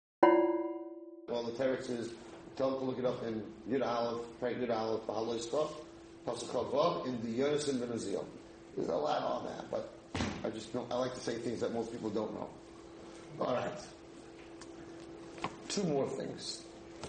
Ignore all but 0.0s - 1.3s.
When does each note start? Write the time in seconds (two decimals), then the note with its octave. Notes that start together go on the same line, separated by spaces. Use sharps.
0.23 E4 F4 C#5 D5 F#5 B5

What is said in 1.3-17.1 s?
Well, the teretz is, tell them to look it up in Yud Aleph, Frank Yud Aleph, Beha'aloscha, Pasuk Vav, in the Yonason Ben Azil. There's a lot on that, but I just don't, I like to say things that most people don't know. All right. Two more things.